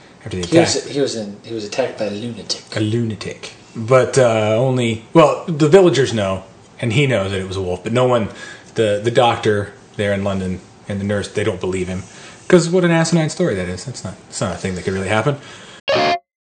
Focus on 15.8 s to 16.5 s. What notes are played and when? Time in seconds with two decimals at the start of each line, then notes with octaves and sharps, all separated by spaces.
15.89 C#5
15.92 D#5
15.96 F#4
15.99 F5